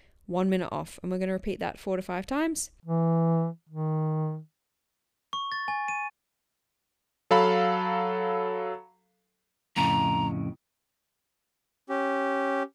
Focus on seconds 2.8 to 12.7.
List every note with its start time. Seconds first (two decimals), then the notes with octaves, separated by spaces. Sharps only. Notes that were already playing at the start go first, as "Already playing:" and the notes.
2.85 E3
3.69 D#3
5.33 C#6
5.52 A6
5.68 G#5
5.88 D#7
7.31 F#3 A4 F5 B5
9.76 F2 A2 C#3 A#5
11.89 C#4 G4